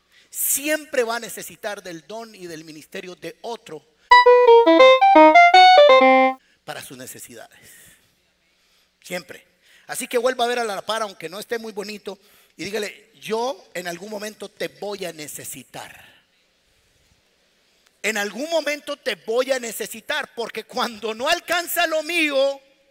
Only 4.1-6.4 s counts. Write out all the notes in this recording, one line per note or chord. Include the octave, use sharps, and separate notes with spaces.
B5
B4
A#4
E4
C5
G5
D#4
F5
F#5
D5
C5
C4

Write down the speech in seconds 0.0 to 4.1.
Siempre va a necesitar del don y del ministerio de otro